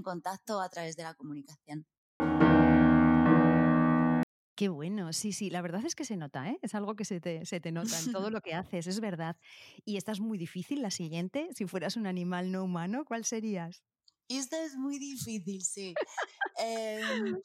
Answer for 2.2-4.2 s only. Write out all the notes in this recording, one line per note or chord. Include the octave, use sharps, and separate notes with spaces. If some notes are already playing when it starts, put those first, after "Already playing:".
Already playing: E2 D#3 C#4
E2 D#3
E2 D#3